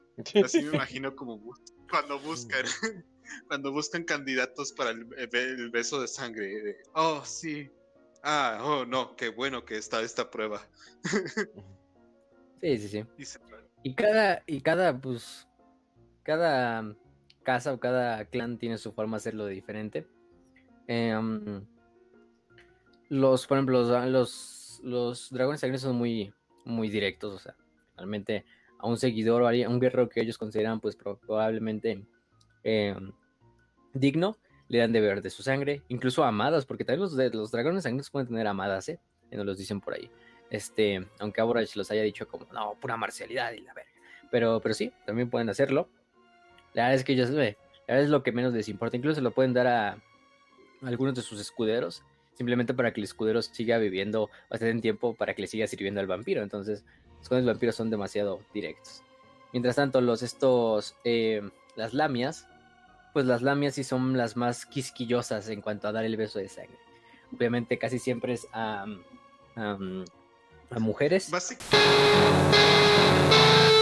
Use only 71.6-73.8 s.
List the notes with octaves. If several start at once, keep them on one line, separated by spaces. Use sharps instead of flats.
F#2 D3 F#3 G#4
F#2 D3 F#3
F#2 D3 F#3 G#4
F#2 D3 F#3
E2 C#3 A4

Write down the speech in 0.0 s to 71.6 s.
Así me imagino como cuando buscan, cuando buscan candidatos para el, beso de sangre. oh, sí. Ah, oh, no, qué bueno que está esta prueba. Sí, sí, sí. Y cada, y cada, pues, cada casa o cada clan tiene su forma de hacerlo diferente. Em, los, por ejemplo, los, los, dragones sangrientos son muy, muy directos, o sea, realmente a un seguidor o a un guerrero que ellos consideran pues probablemente em, digno, le dan de beber de su sangre, incluso amadas, porque también los, los dragones sangrientos pueden tener amadas, ¿eh? nos los dicen por ahí. Este, aunque Aborach los haya dicho como, no, pura marcialidad y la verga. Pero, pero sí, también pueden hacerlo. La verdad es que ellos, la verdad es lo que menos les importa. Incluso se lo pueden dar a algunos de sus escuderos, simplemente para que el escudero siga viviendo bastante tiempo, para que le siga sirviendo al vampiro. Entonces, los vampiros son demasiado directos. Mientras tanto, los estos, eh, las lamias, pues las lamias sí son las más quisquillosas en cuanto a dar el beso de sangre. Obviamente casi siempre es a, mujeres,